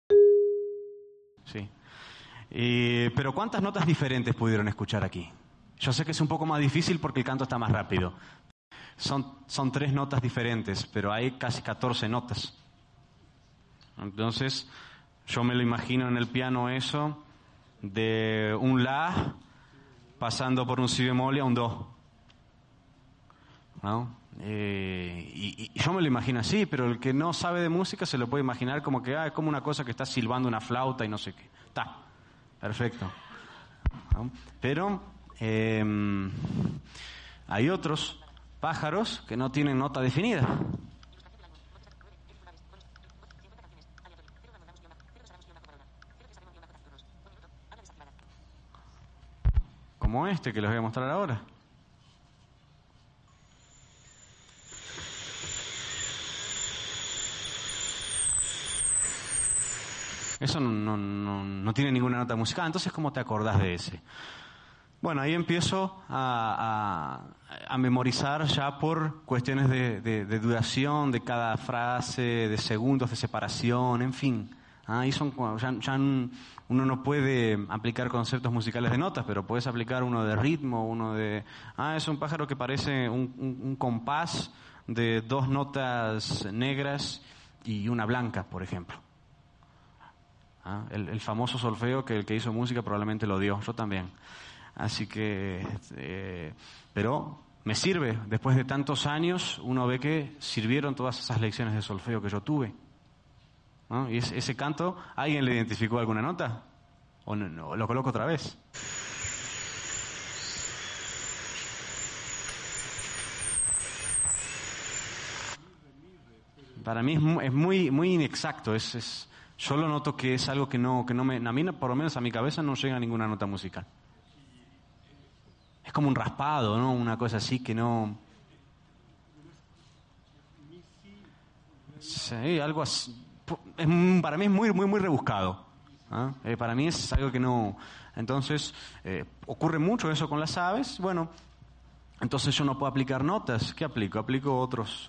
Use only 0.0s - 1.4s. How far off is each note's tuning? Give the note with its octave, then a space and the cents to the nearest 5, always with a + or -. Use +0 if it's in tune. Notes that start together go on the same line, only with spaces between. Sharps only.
G#4 -25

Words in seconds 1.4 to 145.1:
sí. Pero ¿cuántas notas diferentes pudieron escuchar aquí? Yo sé que es un poco más difícil porque el canto está más rápido. Son, tres notas diferentes, pero hay casi 14 notas. Entonces, yo me lo imagino en el piano eso, de un la pasando por un si bemol a un do. ¿No? Eh, y, yo me lo imagino así, pero el que no sabe de música se lo puede imaginar como que ah, es como una cosa que está silbando una flauta y no sé qué. Está, perfecto. Pero eh, hay otros pájaros que no tienen nota definida. Como este que les voy a mostrar ahora. Eso no, no, tiene ninguna nota musical. Entonces, ¿cómo te acordás de ese? Bueno, ahí empiezo a, memorizar ya por cuestiones de, duración de cada frase, de segundos de separación, en fin. Ahí son, ya, uno no puede aplicar conceptos musicales de notas, pero puedes aplicar uno de ritmo, uno de... Ah, es un pájaro que parece un compás de dos notas negras y una blanca, por ejemplo. ¿Ah? el, famoso solfeo que el que hizo música probablemente lo dio, yo también. Así que, eh, pero me sirve, después de tantos años uno ve que sirvieron todas esas lecciones de solfeo que yo tuve. Y ese, canto, ¿alguien le identificó alguna nota? ¿O no, lo coloco otra vez? Para mí es muy, muy inexacto, es, yo lo noto que es algo que no, que no me, a mí por lo menos a mi cabeza no llega ninguna nota musical. Es como un raspado, ¿no? Una cosa así que no... Sí, algo así. para mí es muy, muy, muy rebuscado. ¿ah? Eh, para mí es algo que no... Entonces, eh, ocurre mucho eso con las aves. Bueno, entonces yo no puedo aplicar notas. ¿Qué aplico? Aplico otros,